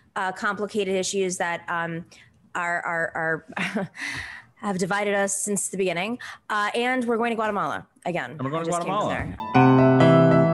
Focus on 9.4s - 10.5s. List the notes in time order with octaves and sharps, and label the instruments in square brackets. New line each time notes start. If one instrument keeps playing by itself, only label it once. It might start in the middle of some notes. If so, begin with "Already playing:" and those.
Already playing: [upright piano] A5 B5
[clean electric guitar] C3 [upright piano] F#5
[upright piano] E5
[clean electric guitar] E3 [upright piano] E5
[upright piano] E5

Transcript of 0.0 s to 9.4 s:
uh, complicated issues that um, are are are. have divided us since the beginning. Uh, and we're going to Guatemala again. And we're going to Guatemala.